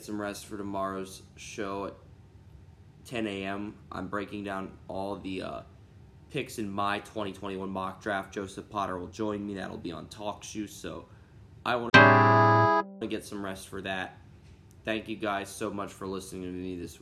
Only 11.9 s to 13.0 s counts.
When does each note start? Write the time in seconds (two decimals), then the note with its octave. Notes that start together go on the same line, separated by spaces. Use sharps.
11.94 A2 C3 G3 D4 E4 G#4 C5 C#5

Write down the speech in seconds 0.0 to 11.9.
some rest for tomorrow's show at 10 a.m. I'm breaking down all the uh, picks in my 2021 mock draft. Joseph Potter will join me. That'll be on TalkShoe. So I want